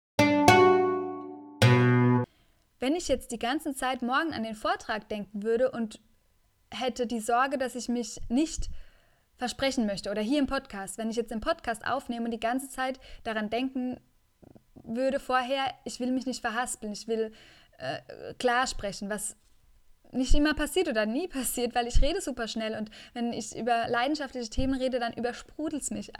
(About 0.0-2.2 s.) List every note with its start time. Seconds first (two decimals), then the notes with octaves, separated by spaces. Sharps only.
0.19 D4
0.48 F#4
1.62 B2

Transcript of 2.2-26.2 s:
Wenn ich jetzt die ganze Zeit morgen an den Vortrag denken würde und hätte die Sorge, dass ich mich nicht versprechen möchte oder hier im Podcast, wenn ich jetzt den Podcast aufnehme und die ganze Zeit daran denken würde vorher, ich will mich nicht verhaspeln, ich will äh, klar sprechen, was nicht immer passiert oder nie passiert, weil ich rede super schnell und wenn ich über leidenschaftliche Themen rede, dann übersprudelt es mich.